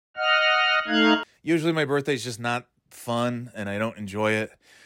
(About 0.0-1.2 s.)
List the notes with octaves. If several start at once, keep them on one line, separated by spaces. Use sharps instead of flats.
D#5 F#5 F6
A3 D#4 F5 F#6 G#6